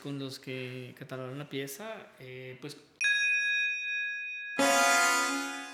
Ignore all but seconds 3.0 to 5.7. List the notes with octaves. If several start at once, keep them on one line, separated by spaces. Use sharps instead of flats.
G#6 D#7
B3 C#4 F4 F5